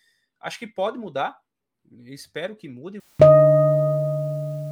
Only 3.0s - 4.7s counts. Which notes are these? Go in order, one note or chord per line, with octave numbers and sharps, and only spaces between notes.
D3 D#5